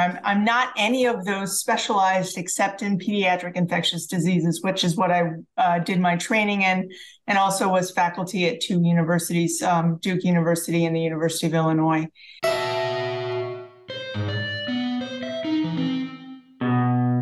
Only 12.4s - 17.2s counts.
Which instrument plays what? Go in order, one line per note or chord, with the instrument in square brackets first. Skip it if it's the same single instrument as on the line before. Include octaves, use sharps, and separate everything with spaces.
[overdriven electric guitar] F#4 D#5 [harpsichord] E5
[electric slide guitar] C5
G#2
D5
B3
C5
E5
D#4
E3
C4
[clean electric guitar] B2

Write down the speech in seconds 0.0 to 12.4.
I'm I'm not any of those specialized except in pediatric infectious diseases, which is what I uh, did my training in, and also was faculty at two universities, um, Duke University and the University of Illinois.